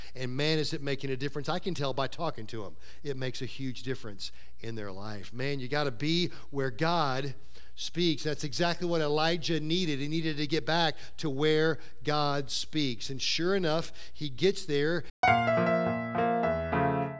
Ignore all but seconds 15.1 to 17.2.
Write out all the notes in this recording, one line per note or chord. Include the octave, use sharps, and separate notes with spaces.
F#5
A#2 F5
E5
F3 A#3
E5
A#2
F3 A#3
E2 E5
C#3 F3 A3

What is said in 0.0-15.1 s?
And man, is it making a difference. I can tell by talking to them. It makes a huge difference in their life. Man, you got to be where God speaks. That's exactly what Elijah needed. He needed to get back to where God speaks. And sure enough, he gets there.